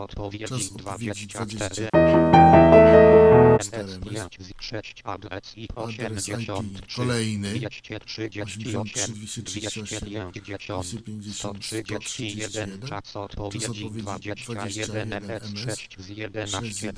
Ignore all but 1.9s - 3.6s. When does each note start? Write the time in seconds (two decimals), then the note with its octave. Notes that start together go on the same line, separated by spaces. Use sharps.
1.94 E2 D#5
2.14 E2
2.33 E2 G5
2.53 E2 E5
2.72 A3 E5
2.92 A3 D#5
3.12 A3
3.32 B2